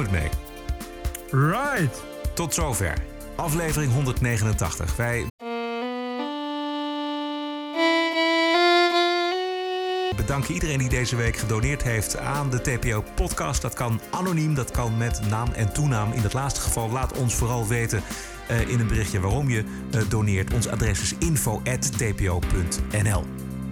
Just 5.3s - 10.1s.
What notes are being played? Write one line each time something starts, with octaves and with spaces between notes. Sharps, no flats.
A#3
B3
D4
E4
E4
F4
F4
F#4